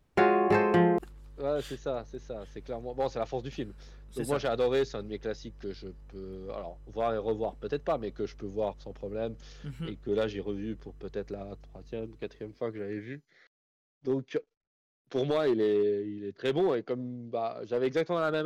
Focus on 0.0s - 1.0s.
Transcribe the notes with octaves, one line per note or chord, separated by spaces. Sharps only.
G#3 F4 F#4 C#5
G#3 A4 C5
F3